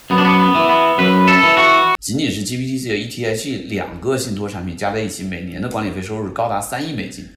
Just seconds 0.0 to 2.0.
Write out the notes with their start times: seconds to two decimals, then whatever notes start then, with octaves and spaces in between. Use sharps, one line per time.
0.10 F#2 B3
0.18 D4
0.25 B3
0.39 B3
0.55 E3
0.69 B3
0.98 F#2 B4
1.28 A4
1.43 E3
1.57 F#4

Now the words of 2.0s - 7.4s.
仅仅是 GPTC 和 ETH 两个信托产品加在一起，每年的管理费收入高达三亿美金。